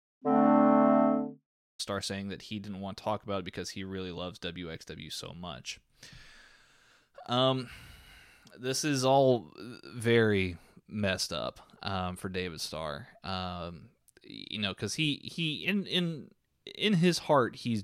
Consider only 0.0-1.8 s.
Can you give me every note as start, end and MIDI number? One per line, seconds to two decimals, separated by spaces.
0.25 1.29 50
0.25 1.29 57
0.25 1.29 60
0.25 1.29 62